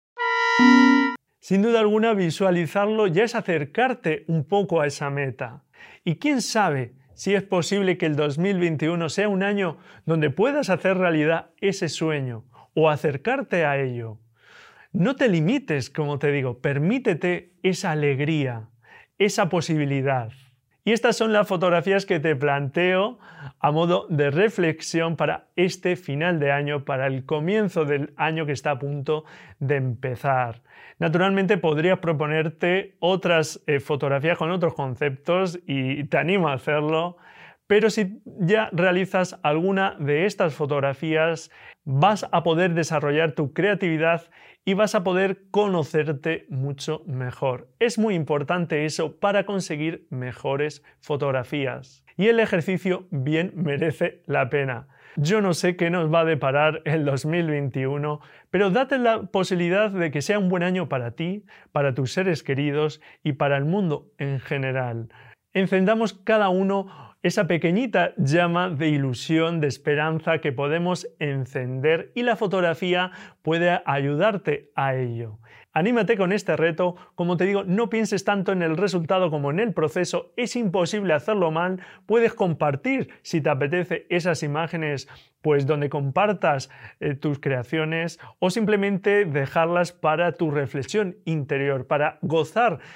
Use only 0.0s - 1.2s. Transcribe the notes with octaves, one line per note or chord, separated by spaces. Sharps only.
A#4 B5
B3 C#4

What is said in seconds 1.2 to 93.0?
Sin duda alguna, visualizarlo ya es acercarte un poco a esa meta. Y quién sabe si es posible que el 2021 sea un año donde puedas hacer realidad ese sueño o acercarte a ello. No te limites, como te digo, permítete esa alegría, esa posibilidad. Y estas son las fotografías que te planteo a modo de reflexión para este final de año, para el comienzo del año que está a punto de empezar. Naturalmente podrías proponerte otras eh, fotografías con otros conceptos y te animo a hacerlo. Pero si ya realizas alguna de estas fotografías, vas a poder desarrollar tu creatividad y vas a poder conocerte mucho mejor. Es muy importante eso para conseguir mejores fotografías. Y el ejercicio bien merece la pena. Yo no sé qué nos va a deparar el 2021, pero date la posibilidad de que sea un buen año para ti, para tus seres queridos y para el mundo en general. Encendamos cada uno esa pequeñita llama de ilusión, de esperanza que podemos encender y la fotografía puede ayudarte a ello. Anímate con este reto, como te digo, no pienses tanto en el resultado como en el proceso, es imposible hacerlo mal, puedes compartir si te apetece esas imágenes pues donde compartas eh, tus creaciones o simplemente dejarlas para tu reflexión interior, para gozar